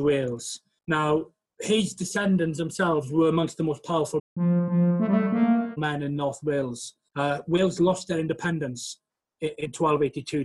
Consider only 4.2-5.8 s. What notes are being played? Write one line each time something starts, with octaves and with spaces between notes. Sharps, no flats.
F3
F3
A3
G3
A3
A#3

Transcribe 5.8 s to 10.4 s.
men in North Wales. Uh, Wales lost their independence in, in 1282